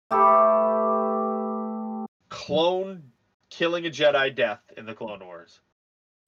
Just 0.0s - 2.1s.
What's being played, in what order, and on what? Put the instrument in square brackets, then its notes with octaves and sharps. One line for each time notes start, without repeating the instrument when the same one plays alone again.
[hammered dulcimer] A3 G4 A4 B4